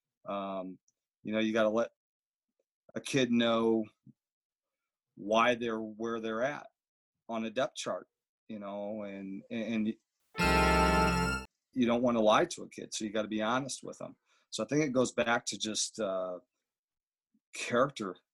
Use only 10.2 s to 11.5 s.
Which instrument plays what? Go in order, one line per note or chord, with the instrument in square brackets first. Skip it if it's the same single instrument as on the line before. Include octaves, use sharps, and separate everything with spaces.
[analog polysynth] C2 F6 E7 [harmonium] C3 D#3 G#3 [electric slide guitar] F3 [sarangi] A4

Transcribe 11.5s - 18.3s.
you don't want to lie to a kid, so you got to be honest with them. So I think it goes back to just uh, character,